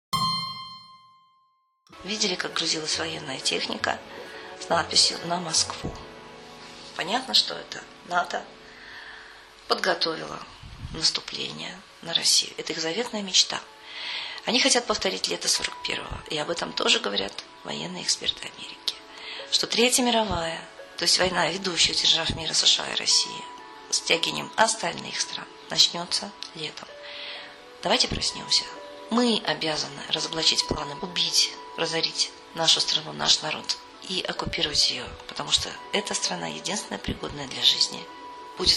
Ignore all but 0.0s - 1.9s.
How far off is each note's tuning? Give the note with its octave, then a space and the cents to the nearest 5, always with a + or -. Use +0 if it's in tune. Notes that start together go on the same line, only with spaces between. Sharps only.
C6 +5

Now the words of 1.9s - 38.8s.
видели, как грузилась военная техника с надписью «На Москву». Понятно, что это НАТО подготовило наступление на Россию. Это их заветная мечта. Они хотят повторить лето 41-го. И об этом тоже говорят военные эксперты Америки. Что Третья мировая, то есть война, ведущая держав мира США и России, с тягием остальных стран, начнется летом. Давайте проснемся. Мы обязаны разоблачить планы, убить, разорить нашу страну, наш народ и оккупировать ее, потому что эта страна единственная пригодная для жизни. Будет